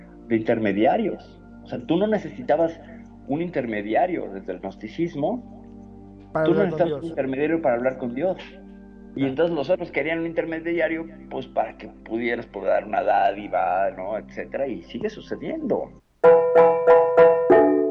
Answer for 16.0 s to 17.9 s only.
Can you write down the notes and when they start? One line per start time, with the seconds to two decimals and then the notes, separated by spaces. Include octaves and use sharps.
16.24 B4 E5 G#5 B5
16.55 B4 E5 G#5 B5
16.87 B4 E5 G#5 B5
17.17 B4 E5 G#5 B5
17.50 D4 F#4 A4 E5 G#5